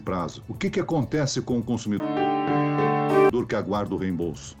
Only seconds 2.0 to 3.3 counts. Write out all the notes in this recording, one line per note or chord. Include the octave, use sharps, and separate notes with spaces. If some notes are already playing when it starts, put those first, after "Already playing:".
Already playing: D3 A3 D#4
G4
D3
A3
D#4 G4